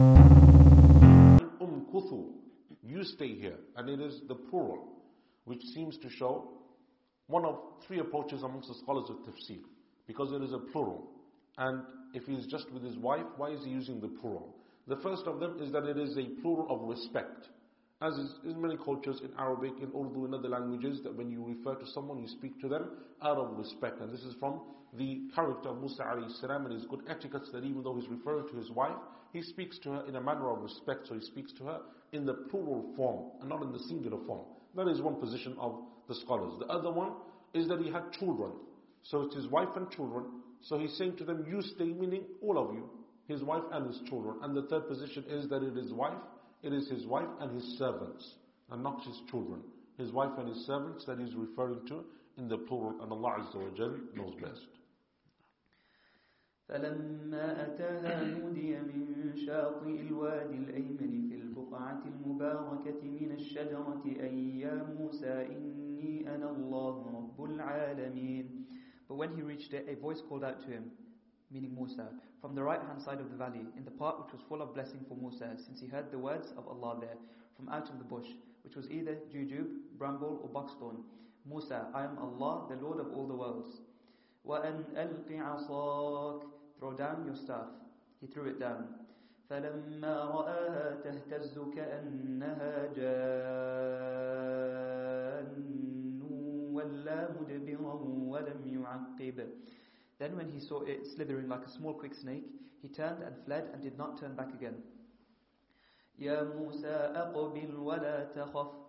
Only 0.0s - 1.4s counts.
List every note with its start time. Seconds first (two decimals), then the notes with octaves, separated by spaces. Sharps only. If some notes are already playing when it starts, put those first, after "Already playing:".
Already playing: C3 C4
0.15 D#2 C#3
1.02 F2 C3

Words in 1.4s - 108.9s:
Um kuthu, you stay here. And it is the plural, which seems to show one of three approaches amongst the scholars of tafsir, because it is a plural. And if he is just with his wife, why is he using the plural? The first of them is that it is a plural of respect. As is in many cultures, in Arabic, in Urdu, in other languages, that when you refer to someone, you speak to them out of respect. And this is from the character of Musa salam and his good etiquette that even though he's referring to his wife, he speaks to her in a manner of respect. So he speaks to her in the plural form and not in the singular form. That is one position of the scholars. The other one is that he had children. So it's his wife and children. So he's saying to them, you stay, meaning all of you his wife and his children. And the third position is that it is wife, it is his wife and his servants, and not his children. His wife and his servants that he's referring to in the plural, and Allah Azza wa Jal knows best. فلما أتاها نودي من شاطئ الوادي الأيمن في البقعة المباركة من الشجرة أي يا موسى إني أنا الله رب العالمين But when he reached it, a voice called out to him, meaning Musa, from the right hand side of the valley, in the part which was full of blessing for Musa, since he heard the words of Allah there, from out of the bush, which was either jujube, bramble, or buckstone. Musa, I am Allah, the Lord of all the worlds. وَأَنْ أَلْقِ عَصَاكَ Throw down your staff. He threw it down. فلما رآها تهتز كأنها جان ولا مدبرا ولم يعقب then when he saw it slithering like a small quick snake, he turned and fled and did not turn back again. Musa aqbil wa la takhaf.